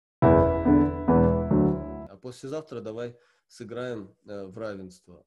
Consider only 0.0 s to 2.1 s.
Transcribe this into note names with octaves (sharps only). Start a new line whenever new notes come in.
F#1 E2 E3 B3 E4
E2 D3 B3
E1 E2 E3 B3
D2 D3 F#3